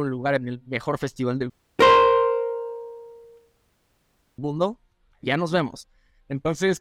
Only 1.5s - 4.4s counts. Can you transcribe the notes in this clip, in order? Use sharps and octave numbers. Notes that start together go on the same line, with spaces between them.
A#4 C5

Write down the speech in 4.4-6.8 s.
mundo, ya nos vemos. Entonces,